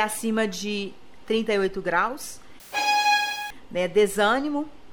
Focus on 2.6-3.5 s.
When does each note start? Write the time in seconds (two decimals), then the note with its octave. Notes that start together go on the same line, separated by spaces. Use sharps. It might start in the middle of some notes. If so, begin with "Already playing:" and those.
2.74 G#5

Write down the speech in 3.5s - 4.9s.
né, desânimo,